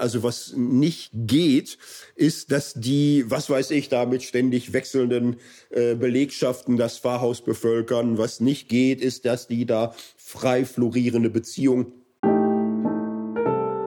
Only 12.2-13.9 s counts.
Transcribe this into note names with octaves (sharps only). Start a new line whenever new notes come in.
A2 A3 D#4 G4
A2 A3 D#4
A#4
C3 G3 C4 A4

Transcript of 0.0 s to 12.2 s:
Also was nicht geht, ist, dass die, was weiß ich, da mit ständig wechselnden äh, Belegschaften das Pfarrhaus bevölkern. Was nicht geht, ist, dass die da frei florierende Beziehungen